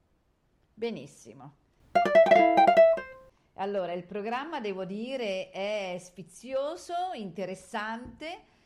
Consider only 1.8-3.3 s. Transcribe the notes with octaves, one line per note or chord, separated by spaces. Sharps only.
F5
D5
E5
G5
E5
E4 A4 F5
G5
F5
E5
C5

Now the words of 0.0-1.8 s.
Benissimo.